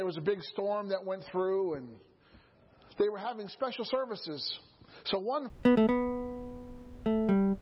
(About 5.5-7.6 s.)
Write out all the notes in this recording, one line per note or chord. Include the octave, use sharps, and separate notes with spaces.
B3
A3
B3
A3
G3